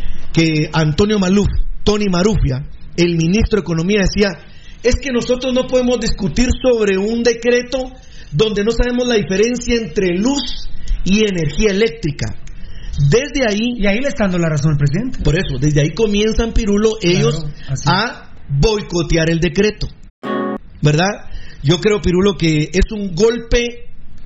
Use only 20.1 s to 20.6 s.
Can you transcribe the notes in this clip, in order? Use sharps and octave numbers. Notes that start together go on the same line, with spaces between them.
B2 G#3 C#4 F#4